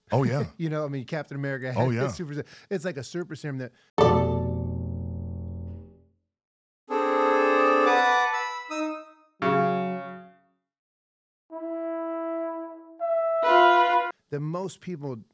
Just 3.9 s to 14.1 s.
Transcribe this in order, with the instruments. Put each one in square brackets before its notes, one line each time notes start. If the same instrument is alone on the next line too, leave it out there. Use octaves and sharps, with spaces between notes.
[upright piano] F1 B2 [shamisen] A4 D5
[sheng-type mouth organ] C4 D4 G#4 A4
B4 F#5 A5 D6
B5 E6
D#4 D#6 E6
[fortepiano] C#3 [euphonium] F#3
[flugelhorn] E4
E5
[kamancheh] F4 B4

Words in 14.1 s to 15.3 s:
that most people